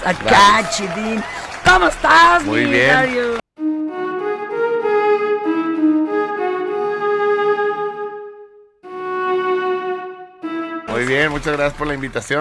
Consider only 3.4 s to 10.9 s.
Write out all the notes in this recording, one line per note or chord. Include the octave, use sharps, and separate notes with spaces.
D#4
F#4
G#4
A#4
G#4
E4
D#4
G#4
F#4
G#4
F#4
E4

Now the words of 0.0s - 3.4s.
Darius, chidín. ¿Cómo estás, Muy mi bien, Darius?